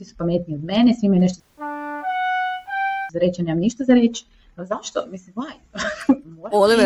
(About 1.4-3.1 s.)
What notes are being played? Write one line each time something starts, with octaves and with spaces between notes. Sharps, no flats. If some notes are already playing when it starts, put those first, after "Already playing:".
D4
F#5
G5